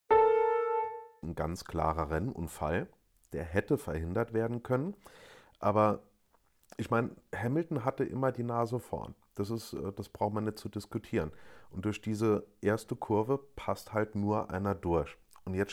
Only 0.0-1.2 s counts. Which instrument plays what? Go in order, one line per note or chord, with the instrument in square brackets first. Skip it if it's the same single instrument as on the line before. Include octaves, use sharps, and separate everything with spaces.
[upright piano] A4 [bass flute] A#4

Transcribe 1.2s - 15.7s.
ein ganz klarer Rennunfall, der hätte verhindert werden können. Aber ich meine, Hamilton hatte immer die Nase vorn. Das, ist, äh, das braucht man nicht zu diskutieren. Und durch diese erste Kurve passt halt nur einer durch. Und jetzt